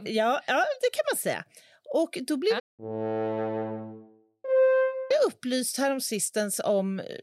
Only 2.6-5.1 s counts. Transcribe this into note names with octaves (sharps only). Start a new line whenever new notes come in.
A2
C5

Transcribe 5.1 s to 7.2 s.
jag upplyst häromsistens om,